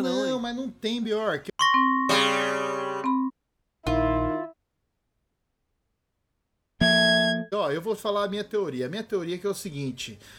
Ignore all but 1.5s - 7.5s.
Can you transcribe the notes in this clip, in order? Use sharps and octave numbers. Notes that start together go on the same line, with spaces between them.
C6 C#6 A#6
C4
C#3 G3
C4 B5
A#1 D#3 E4 F4
F3 A3 A#3 G#6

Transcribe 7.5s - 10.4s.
Ó, eu vou falar a minha teoria. A minha teoria é que é o seguinte: